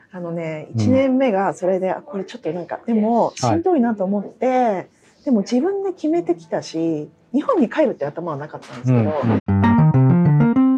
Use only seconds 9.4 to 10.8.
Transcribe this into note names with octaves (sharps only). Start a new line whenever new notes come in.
G2
A#3 A#5
D#3
C3
F3
D3
A#3
C4